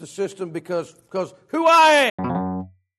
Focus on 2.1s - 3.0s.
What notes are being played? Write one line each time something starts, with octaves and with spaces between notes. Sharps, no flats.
F#2
B2
F2
F#2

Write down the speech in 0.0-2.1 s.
the system because, because who I